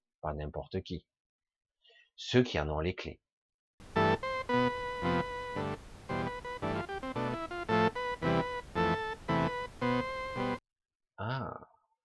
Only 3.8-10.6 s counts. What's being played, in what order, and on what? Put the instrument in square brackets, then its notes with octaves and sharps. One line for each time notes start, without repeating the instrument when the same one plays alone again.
[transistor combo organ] G2 E3 A3 A4
C5
B2 B3 B4
F2 C3 F3 B3
G2 D3 A3
E2 B2 G3 C5
B4
B4
G2 E3 A3 D4
F4
G4
C4
B2 A3 D4
E4
F4
A2 F3 A3 A4
B4
E2 C3 E3 G3 B4
F2 E3 A3 A4
E2 C3 E3 A3 B4
B2 B3 C5
B2 G3 B3